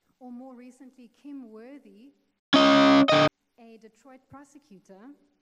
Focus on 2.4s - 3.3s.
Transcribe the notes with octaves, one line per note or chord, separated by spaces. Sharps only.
C#4 D#5
D3 D#5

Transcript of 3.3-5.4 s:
a Detroit prosecutor,